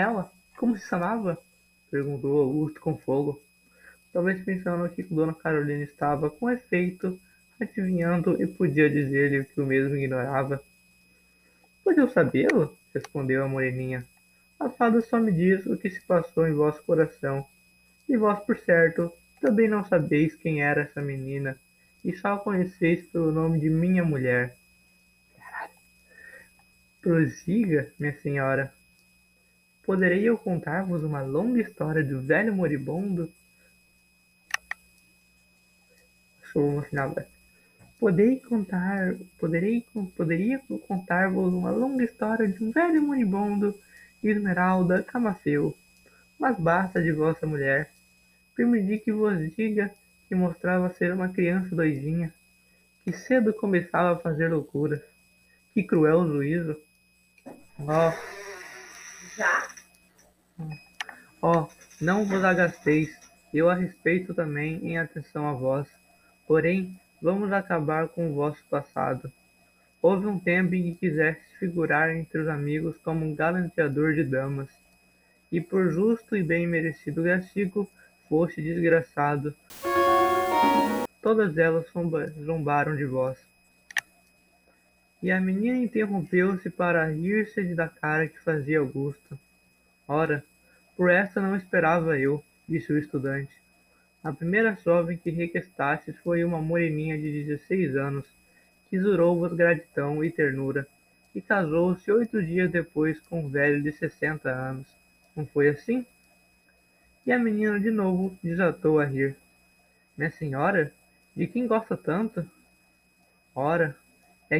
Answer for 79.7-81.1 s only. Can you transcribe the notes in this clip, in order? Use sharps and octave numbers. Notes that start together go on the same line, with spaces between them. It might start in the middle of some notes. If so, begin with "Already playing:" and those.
F4 C#5
F4
F#4
F4
F4
D#4 A#4
C#4
C#4
B3